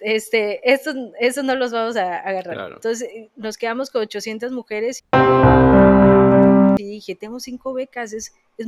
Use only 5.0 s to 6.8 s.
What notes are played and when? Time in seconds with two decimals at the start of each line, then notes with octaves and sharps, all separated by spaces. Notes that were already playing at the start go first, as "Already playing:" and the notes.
5.13 C3 C4
5.43 C2
5.73 G3
6.02 C3
6.32 G3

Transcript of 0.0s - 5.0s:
este, estos, no los vamos a agarrar. Entonces nos quedamos con 800 mujeres